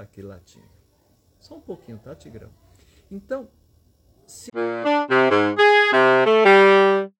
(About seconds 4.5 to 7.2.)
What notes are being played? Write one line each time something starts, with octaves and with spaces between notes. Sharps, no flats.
A#2
D4
C3
G#2
G#4
C3
A3
G3